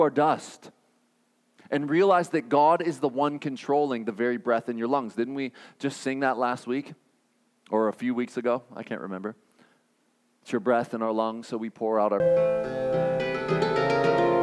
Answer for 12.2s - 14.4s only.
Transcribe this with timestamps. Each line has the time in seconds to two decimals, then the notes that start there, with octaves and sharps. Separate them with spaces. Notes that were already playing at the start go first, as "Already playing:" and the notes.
Already playing: E3 C5
12.36 A3
12.64 C3
12.93 E3 G3
13.20 C3 B4
13.34 A4
13.48 E3 G3 G#4
13.62 A4
13.76 C#3 A#4
13.90 A#4
14.04 F3 A3 A#4
14.18 F4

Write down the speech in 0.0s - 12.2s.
are dust. And realize that God is the one controlling the very breath in your lungs. Didn't we just sing that last week? Or a few weeks ago? I can't remember. It's your breath in our lungs, so we pour out our